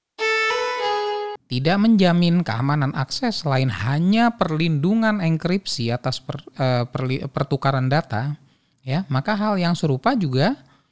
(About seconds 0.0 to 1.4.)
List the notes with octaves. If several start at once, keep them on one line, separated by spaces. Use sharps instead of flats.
A4
B4
G#4